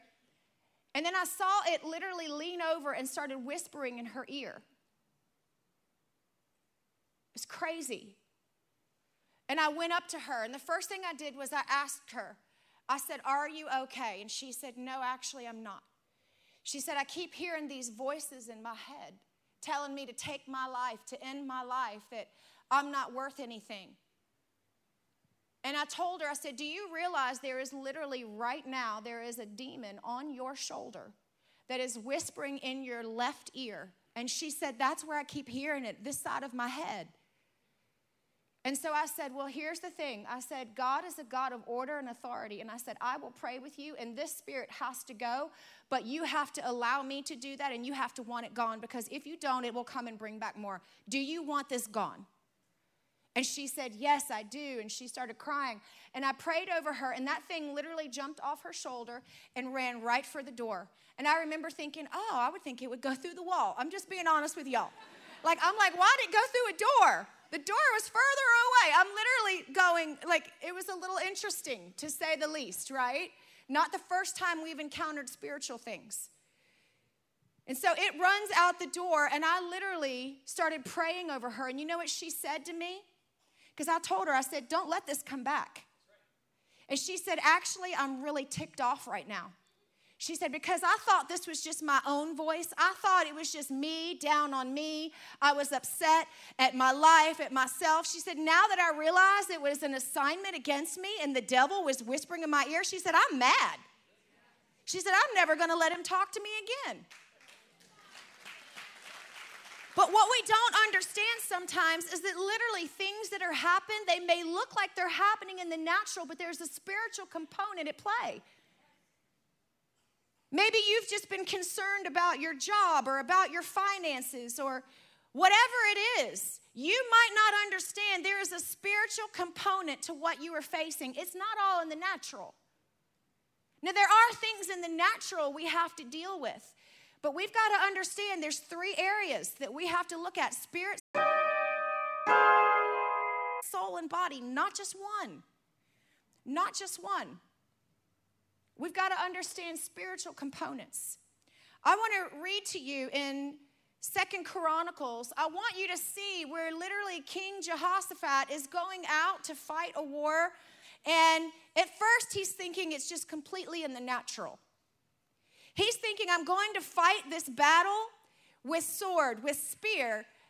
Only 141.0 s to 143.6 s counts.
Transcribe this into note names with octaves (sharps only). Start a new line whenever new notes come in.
D5 D#5 G5
G#4 B4 C5 F5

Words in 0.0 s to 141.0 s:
And then I saw it literally lean over and started whispering in her ear. It's crazy. And I went up to her, and the first thing I did was I asked her, I said, Are you okay? And she said, No, actually, I'm not. She said, I keep hearing these voices in my head telling me to take my life, to end my life, that I'm not worth anything. And I told her, I said, Do you realize there is literally right now, there is a demon on your shoulder that is whispering in your left ear? And she said, That's where I keep hearing it, this side of my head. And so I said, Well, here's the thing. I said, God is a God of order and authority. And I said, I will pray with you, and this spirit has to go, but you have to allow me to do that, and you have to want it gone because if you don't, it will come and bring back more. Do you want this gone? And she said, Yes, I do. And she started crying. And I prayed over her, and that thing literally jumped off her shoulder and ran right for the door. And I remember thinking, Oh, I would think it would go through the wall. I'm just being honest with y'all. Like, I'm like, Why did it go through a door? The door was further away. I'm literally going, like, it was a little interesting to say the least, right? Not the first time we've encountered spiritual things. And so it runs out the door, and I literally started praying over her. And you know what she said to me? Because I told her, I said, Don't let this come back. And she said, Actually, I'm really ticked off right now. She said, Because I thought this was just my own voice. I thought it was just me down on me. I was upset at my life, at myself. She said, Now that I realized it was an assignment against me and the devil was whispering in my ear, she said, I'm mad. She said, I'm never going to let him talk to me again. But what we don't understand sometimes is that literally things that are happening, they may look like they're happening in the natural, but there's a spiritual component at play. Maybe you've just been concerned about your job or about your finances or whatever it is. You might not understand there is a spiritual component to what you are facing. It's not all in the natural. Now, there are things in the natural we have to deal with, but we've got to understand there's three areas that we have to look at spirit,